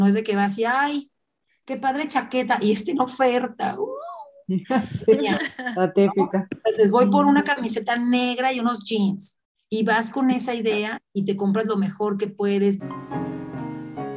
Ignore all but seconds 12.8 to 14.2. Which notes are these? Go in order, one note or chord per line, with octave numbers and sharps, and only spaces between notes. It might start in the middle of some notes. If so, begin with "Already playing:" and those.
Already playing: C#2 C3 F#3 C#4 D#5
C6
F2 C3 D#3 G#3 C#4 G#5
C3 D#3 A#3
C#3 G#3 C#4 F#5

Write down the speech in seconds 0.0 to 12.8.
no es de que vas y, ay, qué padre chaqueta y este en oferta. Uh, la típica. Entonces voy por una camiseta negra y unos jeans y vas con esa idea y te compras lo mejor que puedes,